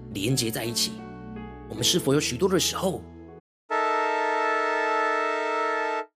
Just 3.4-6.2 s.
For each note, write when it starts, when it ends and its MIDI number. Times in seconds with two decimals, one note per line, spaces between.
3.71 5.99 63
3.71 5.99 69
3.71 5.99 70
3.71 5.99 76
3.71 5.99 81